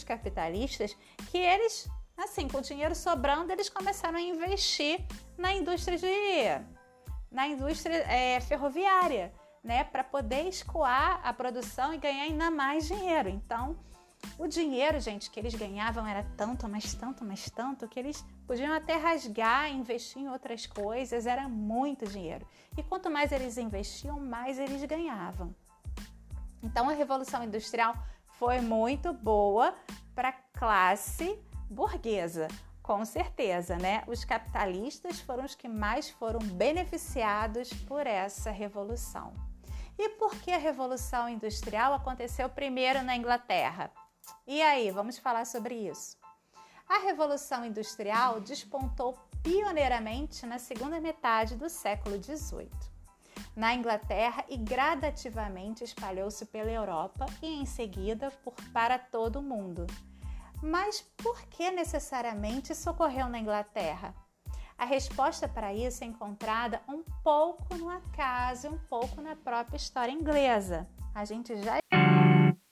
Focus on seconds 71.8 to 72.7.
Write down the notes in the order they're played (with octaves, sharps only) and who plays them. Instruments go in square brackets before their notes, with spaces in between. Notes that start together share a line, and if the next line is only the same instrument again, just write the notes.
[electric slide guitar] D3 F3 G3 F#4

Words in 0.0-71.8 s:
os capitalistas, que eles, assim, com o dinheiro sobrando, eles começaram a investir na indústria de, na indústria é, ferroviária, né, para poder escoar a produção e ganhar ainda mais dinheiro. Então o dinheiro, gente, que eles ganhavam era tanto, mas tanto, mas tanto, que eles podiam até rasgar investir em outras coisas, era muito dinheiro. E quanto mais eles investiam, mais eles ganhavam. Então a Revolução Industrial foi muito boa para a classe burguesa, com certeza, né? Os capitalistas foram os que mais foram beneficiados por essa revolução. E por que a Revolução Industrial aconteceu primeiro na Inglaterra? E aí, vamos falar sobre isso. A Revolução Industrial despontou pioneiramente na segunda metade do século XVIII, na Inglaterra e gradativamente espalhou-se pela Europa e em seguida por, para todo o mundo. Mas por que necessariamente isso ocorreu na Inglaterra? A resposta para isso é encontrada um pouco no acaso, um pouco na própria história inglesa. A gente já